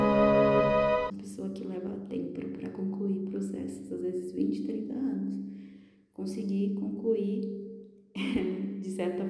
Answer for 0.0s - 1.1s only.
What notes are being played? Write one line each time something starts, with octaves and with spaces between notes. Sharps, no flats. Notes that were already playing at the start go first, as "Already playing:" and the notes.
Already playing: C#3 G#3 B4 D#5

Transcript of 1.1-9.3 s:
uma pessoa que leva tempo para concluir processos, às vezes 20, 30 anos. Consegui concluir de certa